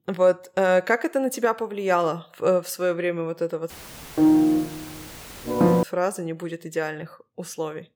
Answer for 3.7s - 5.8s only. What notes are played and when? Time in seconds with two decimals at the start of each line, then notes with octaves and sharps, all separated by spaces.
4.17 A#2 D#3 F3 A#3 F4
5.45 B2 A#3 D4 F#4 B4
5.61 F3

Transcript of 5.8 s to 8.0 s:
фраза «не будет идеально идеальных условий?